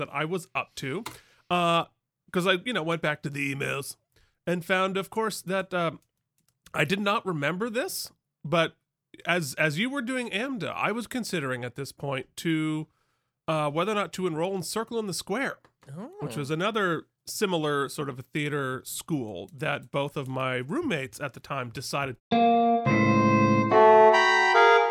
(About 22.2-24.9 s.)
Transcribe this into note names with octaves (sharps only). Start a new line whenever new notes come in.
A#3
C#2 A2 C5
A3 F#4
G5 A#5 B5
G#4 A#4 F5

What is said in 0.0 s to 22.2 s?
that I was up to. Uh, because I you know went back to the emails and found, of course, that um, I did not remember this, but as as you were doing AMDA, I was considering at this point to uh, whether or not to enroll in Circle in the Square, which was another similar sort of a theater school that both of my roommates at the time decided